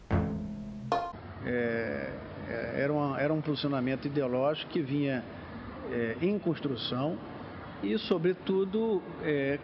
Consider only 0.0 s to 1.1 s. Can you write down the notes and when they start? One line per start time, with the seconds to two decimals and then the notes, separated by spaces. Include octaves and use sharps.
0.10 A1 F2 C3 G#3 A3
0.92 F4